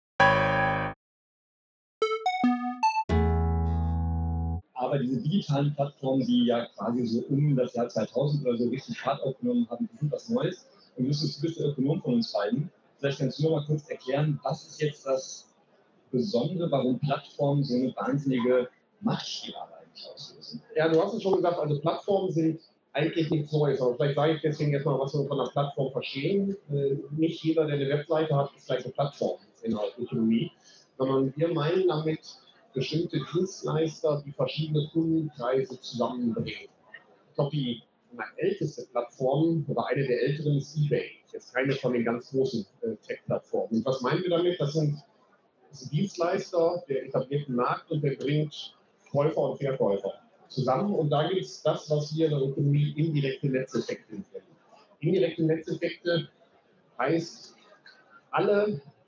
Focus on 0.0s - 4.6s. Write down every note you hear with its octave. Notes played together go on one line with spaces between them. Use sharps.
G#1 C#5 G5 B5 G#6
A4
F#5
B3
A5
E2 A3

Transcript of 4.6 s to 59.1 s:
Aber diese digitalen Plattformen, die ja quasi so um das Jahr 2000 oder so richtig Fahrt aufgenommen haben, die sind was Neues. Und Justus, du bist der Ökonom von uns beiden. Vielleicht kannst du noch mal kurz erklären, was ist jetzt das Besondere, warum Plattformen so eine wahnsinnige Machtspirale eigentlich auslösen? Ja, du hast es schon gesagt, also Plattformen sind eigentlich nichts Neues. Aber vielleicht sage ich deswegen jetzt mal, was wir von einer Plattform verstehen. Äh, nicht jeder, der eine Webseite hat, ist gleich eine Plattform in der Ökonomie, sondern wir meinen damit bestimmte Dienstleister, die verschiedene Kundenkreise zusammenbringen. Ich glaube, die älteste Plattform oder eine der älteren ist eBay. Jetzt keine von den ganz großen äh, Tech-Plattformen. Und was meinen wir damit? Das sind, das Dienstleister der etablierten Markt und der bringt Käufer und Verkäufer zusammen. Und da gibt es das, was wir in der Ökonomie indirekte Netzeffekte nennen. Indirekte Netzeffekte heißt, alle